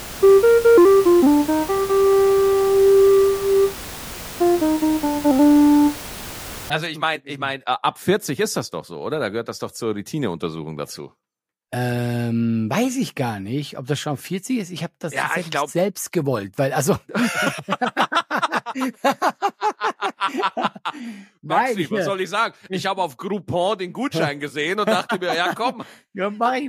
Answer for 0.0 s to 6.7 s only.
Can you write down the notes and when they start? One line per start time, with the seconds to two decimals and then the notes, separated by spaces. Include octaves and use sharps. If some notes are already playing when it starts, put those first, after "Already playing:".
0.22 G4
0.43 A#4
0.65 A#4
0.78 F4
0.85 G4
1.05 F4
1.22 C4
1.26 D4
1.48 D#4
1.69 G4
1.89 G4
4.40 F4
4.61 D#4
4.82 D#4
5.03 D4
5.24 D4
5.31 C4
5.39 D4